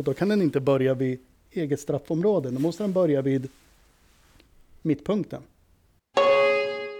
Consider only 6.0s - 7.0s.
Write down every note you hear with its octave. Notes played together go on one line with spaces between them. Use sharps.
G#4 C#5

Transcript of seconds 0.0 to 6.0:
Och då kan den inte börja vid eget straffområde. Då måste den börja vid mittpunkten.